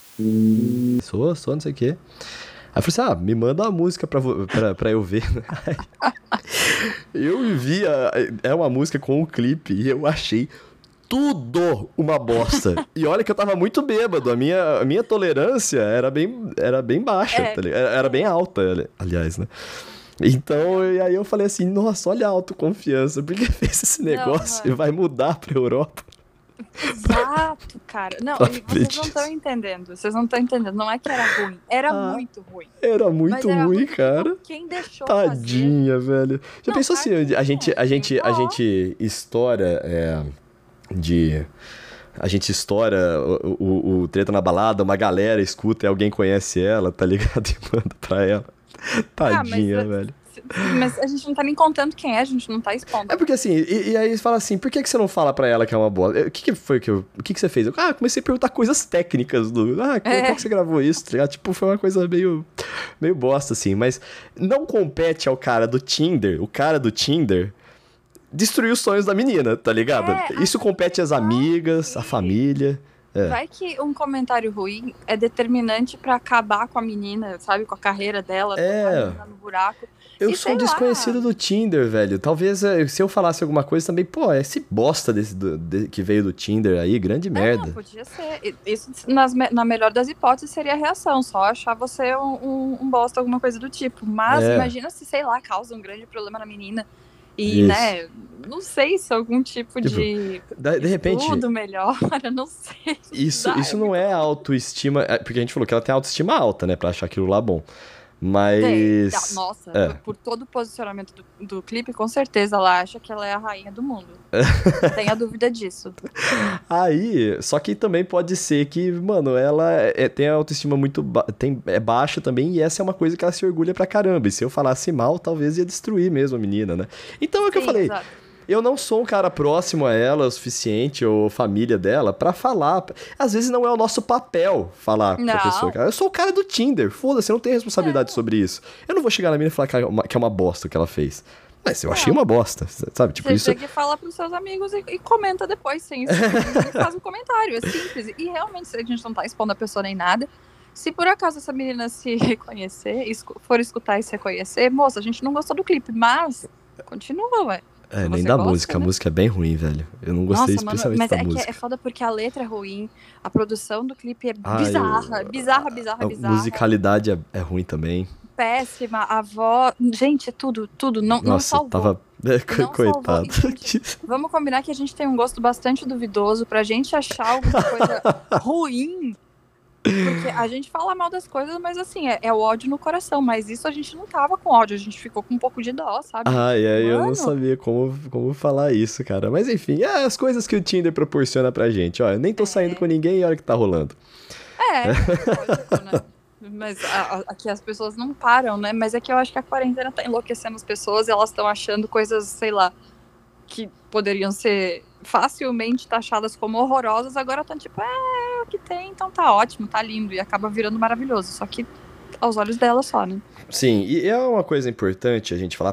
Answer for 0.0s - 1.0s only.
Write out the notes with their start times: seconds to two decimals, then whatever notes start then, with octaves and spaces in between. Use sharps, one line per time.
0.19 A2
0.57 B2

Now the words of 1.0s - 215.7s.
Sou, sou, não sei o quê. Aí eu falei assim, ah, me manda uma música pra, pra, pra eu ver. eu vi, a- é uma música com um clipe e eu achei tudo uma bosta. e olha que eu tava muito bêbado, a minha, a minha tolerância era bem, era bem baixa, É. tá era, bem alta, ali- aliás, né? Então, e aí eu falei assim, nossa, olha a autoconfiança, porque fez esse Não, negócio e mano. vai mudar pra Europa. Exato, cara. Não, vocês não estão entendendo. Vocês não estão entendendo. Não é que era ruim. Era Ah, muito ruim. Era muito era ruim, ruim cara. Quem deixou fazer? Tadinha, velho. Já Não, pensou se tadinha, a gente, a gente, a gente estoura é, de. A gente estoura o, o, o treta na balada, uma galera escuta e alguém conhece ela, tá ligado? E manda pra ela. Tadinha, Ah, mas- velho. Mas a gente não tá nem contando quem é, a gente não tá expondo. É porque assim, e, e aí fala assim, por que, que você não fala pra ela que é uma boa? O que, que foi que eu. O que, que você fez? Eu, ah, comecei a perguntar coisas técnicas do. Ah, como, É. como que você gravou isso? Tá? Tipo, foi uma coisa meio. meio bosta, assim. Mas não compete ao cara do Tinder, o cara do Tinder. Destruir os sonhos da menina, tá ligado? É, Isso compete às amigas, à família. É. Vai que um comentário ruim é determinante pra acabar com a menina, sabe? Com a carreira dela, É. no buraco. Eu E sou um lá. desconhecido do Tinder, velho. Talvez eh, se eu falasse alguma coisa também, pô, esse bosta desse, do- de- que veio do Tinder aí, grande merda. Não, podia ser. Isso, nas na melhor das hipóteses, seria a reação. Só achar você um, um, um bosta, alguma coisa do tipo. Mas É. imagina se, sei lá, causa um grande problema na menina. E, Isso. né, não sei se algum tipo, Tipo, de. De repente, Tudo melhor, não sei. Isso, Dá, isso é não é autoestima. é, Porque a gente falou que ela tem autoestima alta, né? Pra achar aquilo lá bom. Mas. Tem. Tá, Nossa, É. por, por todo o posicionamento do, do clipe, com certeza ela acha que ela é a rainha do mundo. Não tenha dúvida disso. Aí, só que também pode ser que, mano, ela é- tem a autoestima muito ba tem, é baixa também, e essa é uma coisa que ela se orgulha pra caramba. E se eu falasse mal, talvez ia destruir mesmo a menina, né? Então é o que eu Sim, falei. exato. Eu não sou um cara próximo a ela o suficiente, ou família dela, pra falar. Às vezes não é o nosso papel falar pra Não. pessoa. cara. Eu sou o cara do Tinder, foda-se, eu não tenho responsabilidade É. sobre isso. Eu não vou chegar na menina e falar que é uma, que é uma bosta o que ela fez. Mas eu achei uma bosta, sabe? Tipo, Você isso. tem que falar pros seus amigos e, e comenta depois, sem isso. e faz um comentário, é simples. E realmente, se a gente não tá expondo a pessoa nem nada, se por acaso essa menina se reconhecer, for escutar e se reconhecer, moça, a gente não gostou do clipe, mas continua, ué. É, nem da gosta, música. A né? música é bem ruim, velho. Eu não gostei Nossa, mano, especialmente mas da é música. que é foda porque a letra é ruim, a produção do clipe é Ah, bizarra, eu- bizarra, bizarra, A bizarra. musicalidade é, é ruim também. Péssima, a voz. Gente, é tudo, tudo. Não, não Nossa, salvou. tava. Não coitado. Vamos combinar que a gente tem um gosto bastante duvidoso pra gente achar alguma coisa ruim. Porque a gente fala mal das coisas, mas assim, é, é o ódio no coração. Mas isso a gente não tava com ódio, a gente ficou com um pouco de dó, sabe? Ai, ai, eu não sabia como, como falar isso, cara. Mas enfim, é as coisas que o Tinder proporciona pra gente. Ó, eu nem tô saindo É. com ninguém e olha o que tá rolando. É, lógico, né? Mas aqui as pessoas não param, né? Mas é que eu acho que a quarentena tá enlouquecendo as pessoas e elas estão achando coisas, sei lá, que poderiam ser facilmente taxadas como horrorosas, agora estão tipo, é, o que tem, então tá ótimo, tá lindo, e acaba virando maravilhoso. Só que aos olhos dela só, né? Sim, e é uma coisa importante a gente falar.